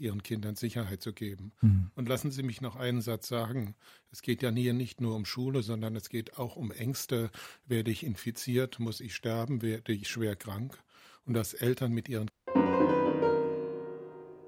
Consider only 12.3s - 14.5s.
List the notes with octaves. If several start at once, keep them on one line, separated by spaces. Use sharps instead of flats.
C5
F#2 B4
B4
C5
D#3
B4
D#3 B4
A#4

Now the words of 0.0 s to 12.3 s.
ihren Kindern Sicherheit zu geben. Mhm. Und lassen Sie mich noch einen Satz sagen. Es geht ja hier nicht nur um Schule, sondern es geht auch um Ängste. Werde ich infiziert? Muss ich sterben? Werde ich schwer krank? Und dass Eltern mit ihren